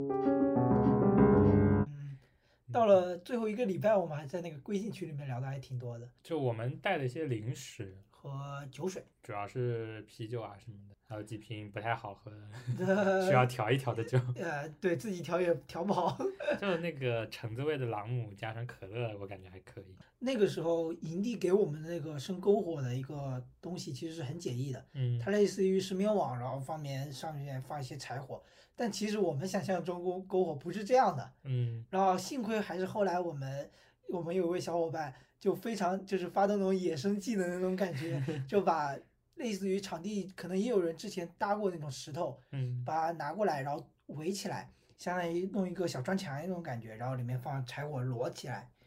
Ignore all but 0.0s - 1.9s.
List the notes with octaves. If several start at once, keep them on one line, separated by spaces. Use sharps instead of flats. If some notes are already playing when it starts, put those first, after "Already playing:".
Already playing: C#3
G4
C#4
C#4
B2
C#2
C#2
G3
C#2
G1
G1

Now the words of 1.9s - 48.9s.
嗯，到了最后一个礼拜，我们还在那个微信群里面聊的还挺多的，就我们带了一些零食，和酒水。主要是啤酒啊什么的，还有几瓶不太好喝的， 呃需要调一调的酒。呃，对自己调也调不好。就那个橙子味的朗姆加上可乐，我感觉还可以。那个时候营地给我们的那个生篝火的一个东西，其实是很简易的，嗯，它类似于石棉网，然后方面上面放一些柴火。但其实我们想象中篝篝火不是这样的。嗯然后幸亏还是后来我们我们有位小伙伴就非常就是发动那种野生技能的那种感觉， 就把类似于场地可能也有人之前搭过那种石头，嗯把它拿过来，然后围起来，相当于弄一个小砖墙那种感觉，然后里面放柴火摞起来，